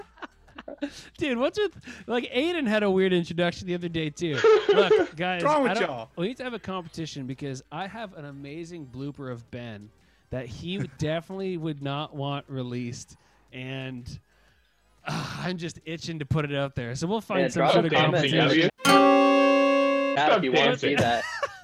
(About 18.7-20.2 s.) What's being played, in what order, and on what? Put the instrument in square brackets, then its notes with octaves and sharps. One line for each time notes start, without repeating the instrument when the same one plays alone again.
[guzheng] C#4 G4 [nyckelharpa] C5 C#5